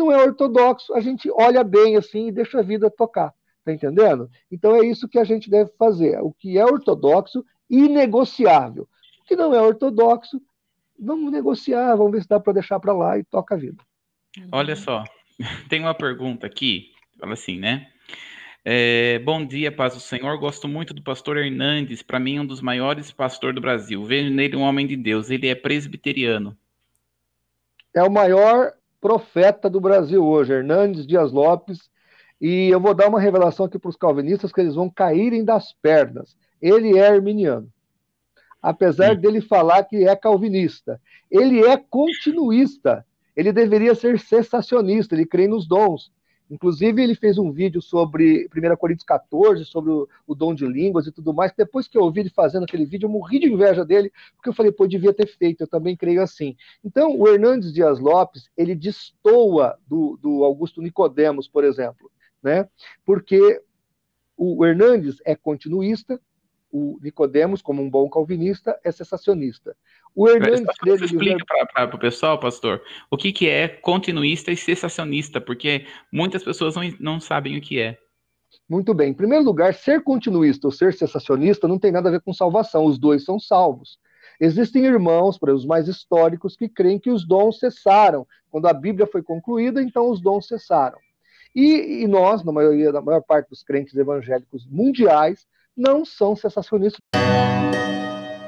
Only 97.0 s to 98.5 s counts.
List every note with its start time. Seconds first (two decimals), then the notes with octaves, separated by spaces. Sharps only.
97.13 G2 B2 B3 D#5 A5
97.73 D#5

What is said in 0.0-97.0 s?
não é ortodoxo, a gente olha bem assim e deixa a vida tocar. Tá entendendo? Então é isso que a gente deve fazer. O que é ortodoxo, inegociável. O que não é ortodoxo, vamos negociar, vamos ver se dá para deixar para lá e toca a vida. Olha só, tem uma pergunta aqui, fala assim, né? É, bom dia, paz do Senhor. Gosto muito do pastor Hernandes, para mim, um dos maiores pastores do Brasil. Vejo nele um homem de Deus. Ele é presbiteriano. É o maior profeta do Brasil hoje, Hernandes Dias Lopes. E eu vou dar uma revelação aqui para os calvinistas que eles vão caírem das pernas. Ele é arminiano. Apesar Sim. dele falar que é calvinista, ele é continuista. Ele deveria ser cessacionista, ele crê nos dons. Inclusive, ele fez um vídeo sobre 1 Coríntios 14, sobre o, o, dom de línguas e tudo mais. Depois que eu ouvi ele fazendo aquele vídeo, eu morri de inveja dele, porque eu falei, pô, devia ter feito, eu também creio assim. Então, o Hernandes Dias Lopes, ele destoa do, do Augusto Nicodemos, por exemplo, né? Porque o Hernandes é continuista, o Nicodemos, como um bom calvinista, é cessacionista. O Hernandes Você explica para o pessoal, pastor, o que, que é continuista e cessacionista, porque muitas pessoas não, não sabem o que é. Muito bem. Em primeiro lugar, ser continuista ou ser cessacionista não tem nada a ver com salvação, os dois são salvos. Existem irmãos, para os mais históricos, que creem que os dons cessaram. Quando a Bíblia foi concluída, então os dons cessaram. E, e nós, na maioria, na maior parte dos crentes evangélicos mundiais, não são cessacionistas,